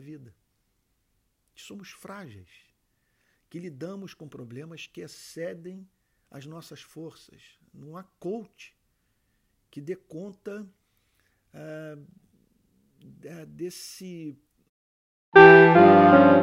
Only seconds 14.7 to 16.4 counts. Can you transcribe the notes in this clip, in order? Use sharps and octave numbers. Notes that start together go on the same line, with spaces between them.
E3 G4 A5
G2 F3 F4
C#4